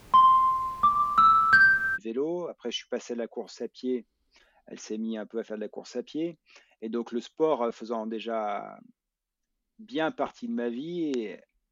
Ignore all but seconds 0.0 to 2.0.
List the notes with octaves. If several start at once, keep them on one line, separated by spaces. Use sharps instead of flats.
C6
D6
E6
G6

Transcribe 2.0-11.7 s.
vélo. Après, je suis passé à la course à pied. Elle s'est mise un peu à faire de la course à pied. Et donc, le sport faisant déjà bien partie de ma vie,